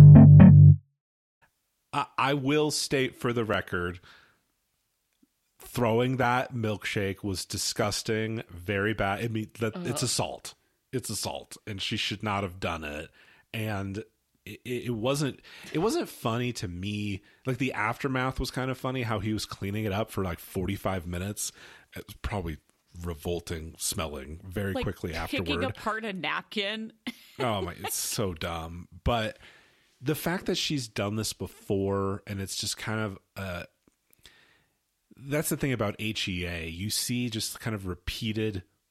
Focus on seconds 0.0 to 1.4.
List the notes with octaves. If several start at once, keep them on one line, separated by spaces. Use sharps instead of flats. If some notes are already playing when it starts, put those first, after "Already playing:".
Already playing: G2 D3
A3 C4
F#3 A3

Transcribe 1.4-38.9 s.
i, I will state for the record throwing that milkshake was disgusting very bad. I mean that it's assault. It's assault and she should not have done it. And it, it wasn't it wasn't funny to me. Like the aftermath was kind of funny how he was cleaning it up for like 45 minutes. It was probably revolting smelling very Like quickly picking afterward. apart a napkin. oh my it's so dumb. But the fact that she's done this before and it's just kind of uh that's the thing about HEA you see just kind of repeated